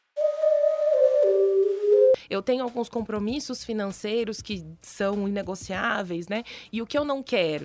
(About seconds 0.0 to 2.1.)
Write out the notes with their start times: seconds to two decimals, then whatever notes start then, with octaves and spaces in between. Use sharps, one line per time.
0.17 D5
0.21 D#5
0.42 D5
0.63 D#5
0.82 D5
0.93 C5
1.03 D5
1.23 G4
1.63 G#4
1.93 C5